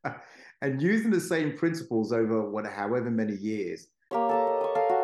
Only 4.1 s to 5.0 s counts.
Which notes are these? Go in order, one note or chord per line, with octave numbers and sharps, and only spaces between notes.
A#3 G4 C#5
A4 A5 A#5
D#5
C#6 D#6
A4 A#4 F5
F#4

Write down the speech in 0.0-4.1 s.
and using the same principles over what however many years